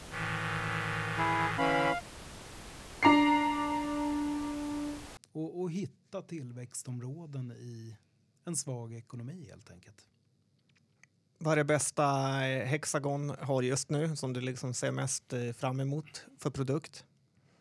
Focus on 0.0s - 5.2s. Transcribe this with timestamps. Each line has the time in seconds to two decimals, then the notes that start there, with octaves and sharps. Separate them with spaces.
0.10 A2 D#3 E3
1.18 E4 G#4
1.58 D3 E3 C#4 F5 B5
3.03 D4 A#5 D6 C7